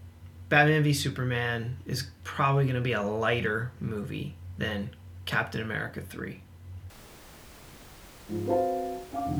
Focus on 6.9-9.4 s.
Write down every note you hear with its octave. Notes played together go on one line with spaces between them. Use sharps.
G#2 F3
C4 F#4 B4 C5 F5 A5
C#4 F5 D6
F1 D3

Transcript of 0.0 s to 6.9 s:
Batman v Superman is probably going to be a lighter movie than Captain America 3.